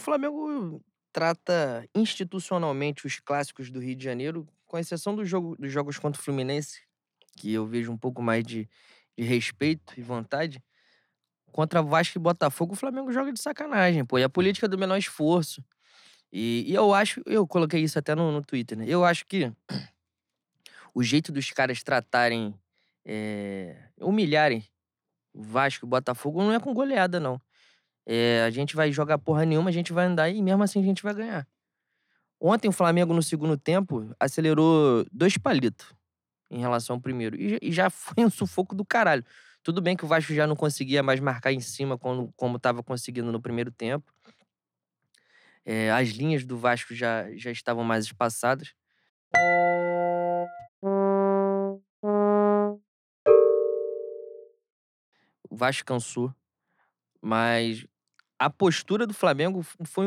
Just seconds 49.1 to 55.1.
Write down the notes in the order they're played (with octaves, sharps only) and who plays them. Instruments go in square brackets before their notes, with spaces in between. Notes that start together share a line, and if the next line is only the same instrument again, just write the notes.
[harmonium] F3 [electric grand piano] F5 B6
[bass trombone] G3
G#3
[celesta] G4 A4 A#4 D5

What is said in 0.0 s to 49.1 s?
que o Flamengo trata institucionalmente os clássicos do Rio de Janeiro com exceção do jogo, dos jogos contra o Fluminense, que eu vejo um pouco mais de, de respeito e vontade, contra Vasco e Botafogo, o Flamengo joga de sacanagem, pô. E a política do menor esforço. E, e eu acho, eu coloquei isso até no, no Twitter, né? Eu acho que o jeito dos caras tratarem, é, humilharem Vasco e Botafogo não é com goleada, não. É, a gente vai jogar porra nenhuma, a gente vai andar e mesmo assim a gente vai ganhar. Ontem o Flamengo, no segundo tempo, acelerou dois palitos em relação ao primeiro. E, e já foi um sufoco do caralho. Tudo bem que o Vasco já não conseguia mais marcar em cima como, como tava conseguindo no primeiro tempo. É, as linhas do Vasco já, já estavam mais espaçadas.